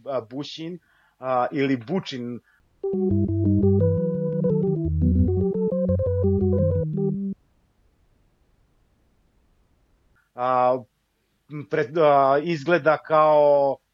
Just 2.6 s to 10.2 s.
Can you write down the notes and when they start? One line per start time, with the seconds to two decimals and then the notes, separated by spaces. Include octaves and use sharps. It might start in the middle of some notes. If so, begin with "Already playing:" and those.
2.84 G4
2.93 G3 F#4
3.10 G2 E4
3.28 G2 E4
3.45 G3 D#4
3.63 G2 G4
3.80 E3 B4
3.98 F#3
4.15 D#3
4.33 F#3
4.44 B4
4.50 D#3 A4
4.63 D#3 G4
4.76 E4
4.85 E2
5.02 F#3 B3
5.15 F#2 B3
5.28 F#4
5.37 F#3 G4
5.54 F#3 A4
5.71 F#3 C5
5.88 F#2 C5
5.99 C5
6.06 F#2 B4
6.24 G3 G4
6.41 F#2 F#4
6.53 B4
6.58 D#3 C5
6.71 D#3 B4
6.93 G3 G4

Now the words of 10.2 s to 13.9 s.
A, pred, a, izgleda kao